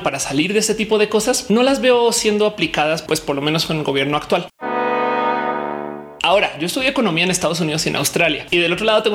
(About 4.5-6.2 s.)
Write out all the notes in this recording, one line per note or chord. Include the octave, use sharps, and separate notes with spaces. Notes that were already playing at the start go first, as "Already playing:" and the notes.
D2 B3 D#4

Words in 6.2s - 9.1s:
Ahora, yo estudio economía en Estados Unidos y en Australia y del otro lado tengo